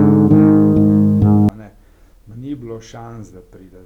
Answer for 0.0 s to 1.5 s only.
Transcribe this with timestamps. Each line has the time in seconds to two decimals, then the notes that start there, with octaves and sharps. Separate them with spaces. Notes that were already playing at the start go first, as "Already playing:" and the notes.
Already playing: G#2 D3
0.31 G#2 D#3
0.76 G#2
1.22 G#2